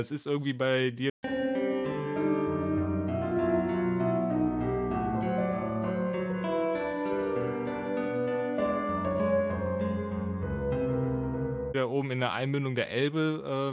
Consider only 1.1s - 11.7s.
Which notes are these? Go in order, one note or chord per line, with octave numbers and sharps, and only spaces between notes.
C4 C#4
G3
D4
D3
G3 D#4
F#2
D#4
F#2
B2 E4
F4
F#3 E4
E4
F4
F#3
B2 E4
B1 D#4
B2 G4
A2 F#4
C5
F#3
D5
A2
C#5
F#3 C5
F#3
B4
E4
D4 B4
G3
B4
A#4
B2
D4 B4
B3
D4
G#3 D5
F#2
C#5
G#3
F#2 C5
G#3
F#2
C#2 B4
C3
A#4
C#2
A#4
C#2 B4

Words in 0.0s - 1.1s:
es ist irgendwie bei dir